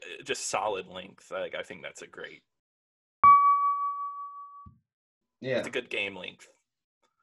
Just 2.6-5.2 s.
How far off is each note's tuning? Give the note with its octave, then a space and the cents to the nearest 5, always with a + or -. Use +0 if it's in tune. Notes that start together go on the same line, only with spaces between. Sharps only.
C#6 +45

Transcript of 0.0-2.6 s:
a just solid length. Like I think that's a great